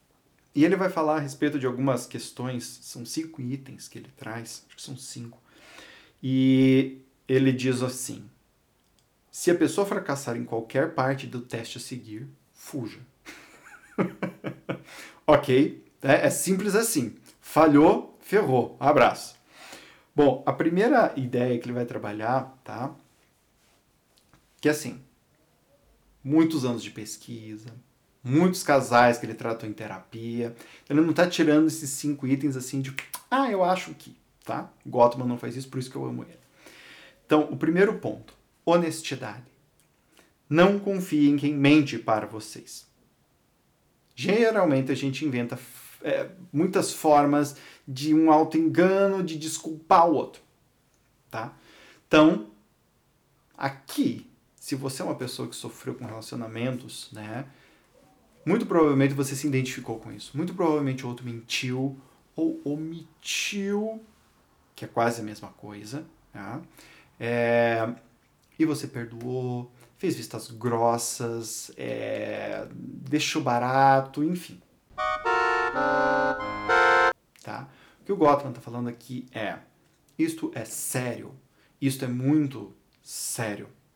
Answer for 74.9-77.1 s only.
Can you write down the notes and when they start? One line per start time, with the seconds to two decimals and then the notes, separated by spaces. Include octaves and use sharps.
74.98 D#5 F#5 C#6 D6
75.25 F4 F#4 A4 A#4 A5 A#5
75.74 C#3 C4 D4
76.39 G#2 C6
76.68 F4 A4 A#4 C5 F#5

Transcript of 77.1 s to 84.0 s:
Tá? O que o Gottman está falando aqui é: isto é sério, isto é muito sério,